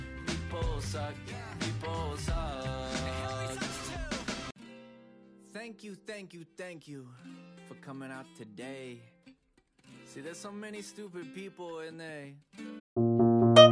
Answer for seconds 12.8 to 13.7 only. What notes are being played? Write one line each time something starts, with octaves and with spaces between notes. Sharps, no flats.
A#2
A#2
A#2
D#5